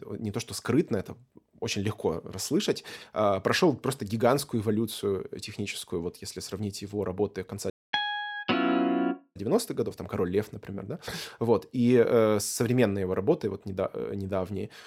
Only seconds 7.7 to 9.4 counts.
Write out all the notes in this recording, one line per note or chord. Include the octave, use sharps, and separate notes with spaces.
G#5
F#3 B3 C#4 E4 F4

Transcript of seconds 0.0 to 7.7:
не то, что скрытно, это очень легко расслышать, а, прошел просто гигантскую эволюцию техническую, вот если сравнить его работы конца